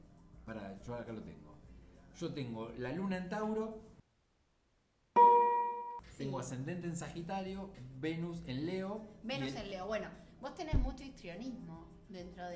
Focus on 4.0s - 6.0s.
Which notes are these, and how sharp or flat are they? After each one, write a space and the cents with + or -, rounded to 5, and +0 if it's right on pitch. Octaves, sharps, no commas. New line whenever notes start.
A#4 +40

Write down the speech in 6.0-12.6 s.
Tengo ascendente en Sagitario, Venus en Leo. Venus el- en Leo. Bueno, vos tenés mucho histrionismo dentro de.